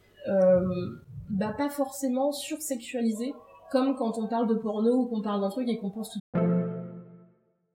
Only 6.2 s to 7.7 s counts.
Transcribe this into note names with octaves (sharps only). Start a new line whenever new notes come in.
B2 F3 A3 A4